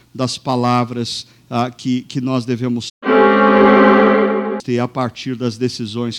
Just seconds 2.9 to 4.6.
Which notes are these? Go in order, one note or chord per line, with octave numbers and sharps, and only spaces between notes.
G#3 A3 C4 C#4 G4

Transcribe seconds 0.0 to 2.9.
das palavras ah, que, que nós devemos